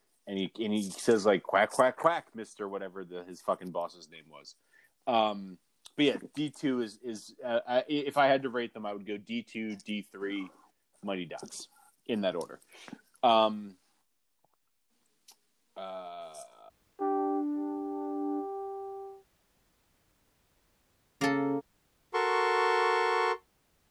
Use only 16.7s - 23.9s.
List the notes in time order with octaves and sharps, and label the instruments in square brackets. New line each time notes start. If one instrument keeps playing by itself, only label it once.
[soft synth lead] D4 [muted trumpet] G4
[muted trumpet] G4
[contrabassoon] C#3 [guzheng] A#3 A4
[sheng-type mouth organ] F#4 A4 A#4 C6 C#6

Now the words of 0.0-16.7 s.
and he and he says like quack quack quack Mister whatever the his fucking boss's name was, um, but yeah D two is is uh, I, if I had to rate them I would go D two D three Mighty Ducks in that order, um, uh,